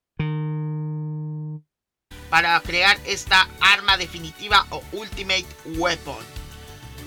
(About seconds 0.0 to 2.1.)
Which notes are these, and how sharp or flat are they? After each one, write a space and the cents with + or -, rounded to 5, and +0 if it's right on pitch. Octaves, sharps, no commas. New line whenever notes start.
D#3 -30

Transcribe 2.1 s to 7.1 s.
para crear esta arma definitiva o Ultimate Weapon.